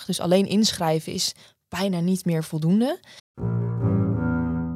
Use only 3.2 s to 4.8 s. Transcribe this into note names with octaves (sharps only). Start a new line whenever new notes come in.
A#1
A1 G2
E2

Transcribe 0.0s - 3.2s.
Dus alleen inschrijven is bijna niet meer voldoende.